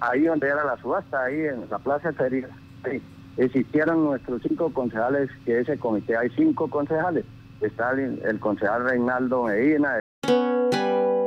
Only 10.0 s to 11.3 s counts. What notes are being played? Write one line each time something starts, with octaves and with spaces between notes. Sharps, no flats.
B3 C#4
G3 B4 G#5